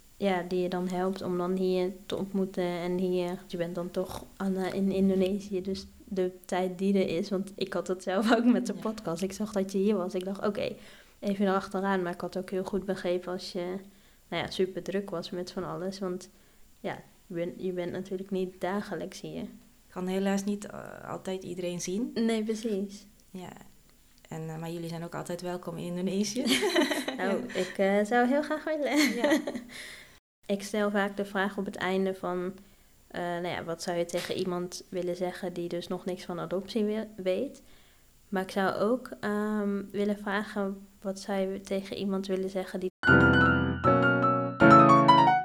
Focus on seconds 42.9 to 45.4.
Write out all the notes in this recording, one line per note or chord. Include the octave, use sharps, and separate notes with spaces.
F#6
F2 C3 E3 G3 B3 F6
F6
F#6
E6
F6
B2 F#3 A#3 C#4 E6
F6
E6
C#3 E3 A3 C#4 F6
E6
D#6
C#6
B5
A#5
F#5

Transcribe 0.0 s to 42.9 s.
ja, die je dan helpt, om dan hier te ontmoeten. En hier, je bent dan toch Anna in Indonesië, dus de tijd die er is. Want ik had het zelf ook met de Ja. podcast. Ik zag dat je hier was. Ik dacht, oké, even erachteraan. Maar ik had ook heel goed begrepen als je nou ja, super druk was met van alles. Want ja, je bent, je bent natuurlijk niet dagelijks hier. ik kan helaas niet eh, altijd iedereen zien. Nee, precies. Ja. En, eh, maar jullie zijn ook altijd welkom in Indonesië. Nou, ik eh, zou heel graag willen. Ja. Ik stel vaak de vraag op het einde van, eh, nou ja, wat zou je tegen iemand willen zeggen die dus nog niks van adoptie we- weet? Maar ik zou ook ehm, willen vragen, wat zou je tegen iemand willen zeggen die